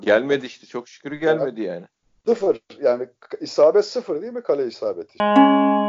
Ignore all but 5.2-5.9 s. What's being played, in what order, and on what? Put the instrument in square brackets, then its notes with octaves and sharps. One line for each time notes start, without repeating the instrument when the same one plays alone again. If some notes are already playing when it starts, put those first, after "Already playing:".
Already playing: [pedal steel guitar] G#3
[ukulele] C#4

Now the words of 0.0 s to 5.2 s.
Gelmedi işte çok şükür gelmedi yani. Sıfır yani isabet sıfır değil mi kale isabeti?